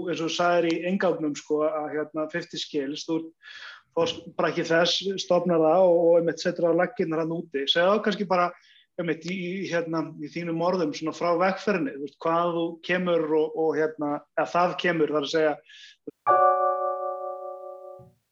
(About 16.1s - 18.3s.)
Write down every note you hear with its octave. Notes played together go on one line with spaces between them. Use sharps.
F#4 C#5 D5 F#5 G#5 D6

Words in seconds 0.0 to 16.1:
eins og sagðir í engágnum sko að hérna 50 skilst, þú bara ekki þess, stopnar það og, og einmitt setur á legginnar hann úti, segja þá kannski bara einmitt í, hérna, í þínum orðum svona frá vegferðinni, hvað þú kemur og, og hérna, eða það kemur þar að segja, þú